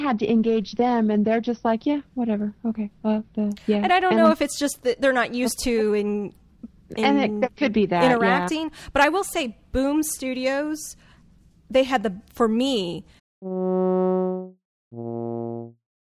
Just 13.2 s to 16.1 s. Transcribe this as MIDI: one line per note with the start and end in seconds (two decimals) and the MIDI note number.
13.44 14.48 54
14.93 15.66 46